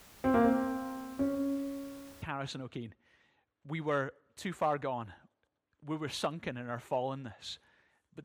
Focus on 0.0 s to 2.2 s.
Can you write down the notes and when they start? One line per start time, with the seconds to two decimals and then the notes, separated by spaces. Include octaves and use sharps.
0.24 C4
0.34 A#3
0.44 C4
1.19 C#4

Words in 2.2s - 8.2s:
Harrison Okene. We were too far gone. We were sunken in our fallenness. But